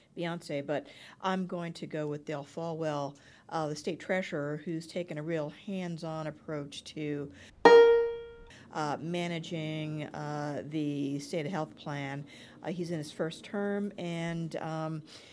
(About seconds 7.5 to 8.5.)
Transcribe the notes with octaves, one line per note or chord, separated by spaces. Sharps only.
A#4